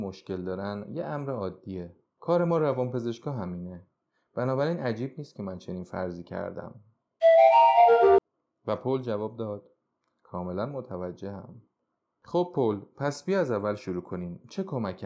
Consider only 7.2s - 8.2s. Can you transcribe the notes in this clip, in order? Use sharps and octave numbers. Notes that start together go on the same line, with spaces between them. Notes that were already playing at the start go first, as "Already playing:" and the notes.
E5
G5
A#5
F5
A#4
G4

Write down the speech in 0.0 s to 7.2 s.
مشکل دارن یه امر عادیه. کار ما روانپزشکا همینه. بنابراین عجیب نیست که من چنین فرضی کردم.